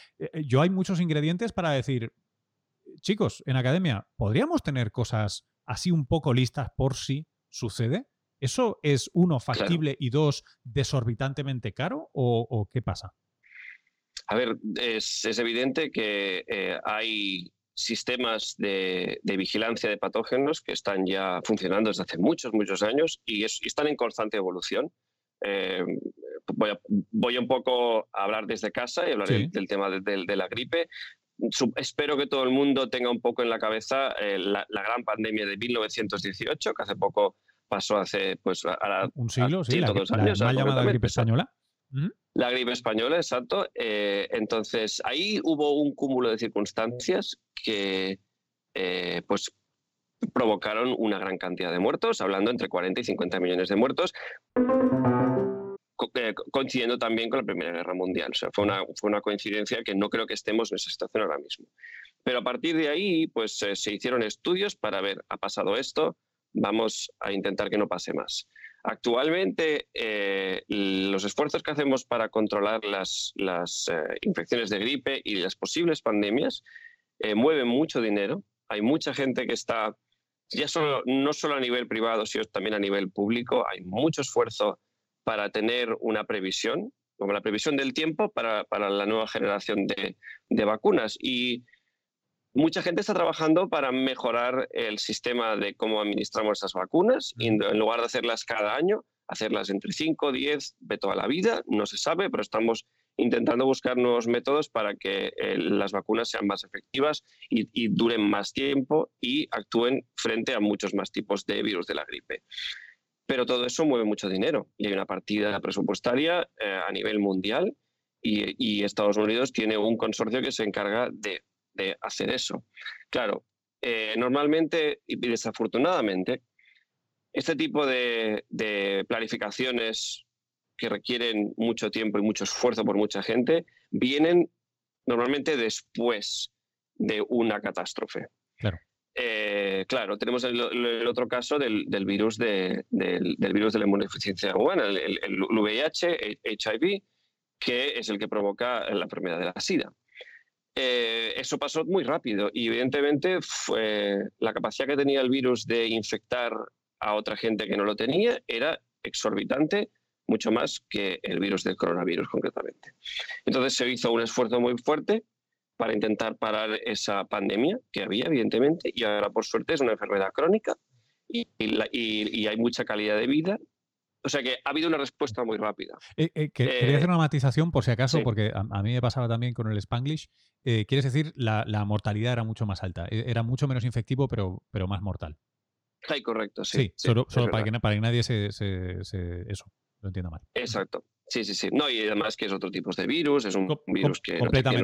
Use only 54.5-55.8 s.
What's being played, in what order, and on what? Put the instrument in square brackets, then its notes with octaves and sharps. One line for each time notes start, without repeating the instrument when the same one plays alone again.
[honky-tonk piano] B3
C4
B3
C3
B2
C3
G3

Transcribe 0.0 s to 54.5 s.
eh, eh, yo hay muchos ingredientes para decir, chicos, en academia, ¿podríamos tener cosas así un poco listas por si sucede? ¿Eso es uno factible y dos desorbitantemente caro o, qué pasa? A ver, es, evidente que hay sistemas de, vigilancia de patógenos que están ya funcionando desde hace muchos, muchos años y, están en constante evolución. Eh, voy, un poco a hablar desde casa y hablar del tema de, la gripe. espero que todo el mundo tenga un poco en la cabeza eh, la, gran pandemia de 1918, que hace poco pasó hace pues un siglo, sí, la, años. La, llamada gripe española. La gripe española, exacto. Eh, entonces, ahí hubo un cúmulo de circunstancias que eh, pues, provocaron una gran cantidad de muertos, hablando entre 40 y 50 millones de muertos,